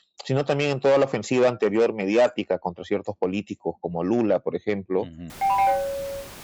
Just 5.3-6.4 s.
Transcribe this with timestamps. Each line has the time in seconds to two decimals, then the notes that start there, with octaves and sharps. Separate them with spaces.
5.41 G5
5.50 B5
5.58 G5
5.67 C#5